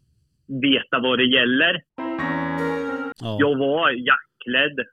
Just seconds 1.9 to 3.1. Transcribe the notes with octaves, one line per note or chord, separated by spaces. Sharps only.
C4 E4 C5 A#5
E2 C#4 C#6 A#6
A#4
C4 F6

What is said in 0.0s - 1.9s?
veta vad det gäller.